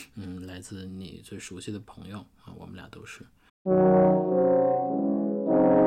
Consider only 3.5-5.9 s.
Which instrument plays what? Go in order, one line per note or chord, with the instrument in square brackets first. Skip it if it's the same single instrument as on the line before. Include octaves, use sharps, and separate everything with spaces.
[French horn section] F#2 D#3 F#3
C3 F#3 C#4 F#4 C5
E3 G#3 C#4
C#3 F#3 C4 D#4 G#4